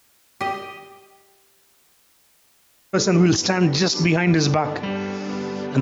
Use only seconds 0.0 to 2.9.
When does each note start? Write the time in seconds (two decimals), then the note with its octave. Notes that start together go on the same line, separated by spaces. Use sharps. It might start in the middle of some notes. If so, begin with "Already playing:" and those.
0.41 G4 D#5